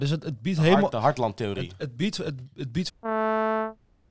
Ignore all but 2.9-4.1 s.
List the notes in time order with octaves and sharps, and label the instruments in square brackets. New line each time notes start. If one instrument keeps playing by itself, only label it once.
[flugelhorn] A3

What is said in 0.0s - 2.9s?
dus het, het biedt de helemaal... De hartlandtheorie. Het, het, biedt, het, het biedt